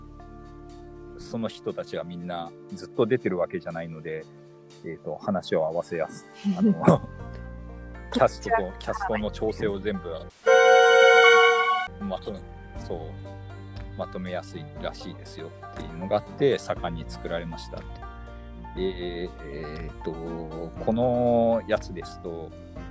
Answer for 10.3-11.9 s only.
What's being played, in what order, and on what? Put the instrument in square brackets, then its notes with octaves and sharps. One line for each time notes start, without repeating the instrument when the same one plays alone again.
[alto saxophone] A#4 [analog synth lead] C5 [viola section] F#5
[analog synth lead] C#6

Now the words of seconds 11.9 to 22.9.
まとめ、そう、まとめやすいらしいですよっていうのがあって、盛んに作られました。で、えっ、と、このやつですと、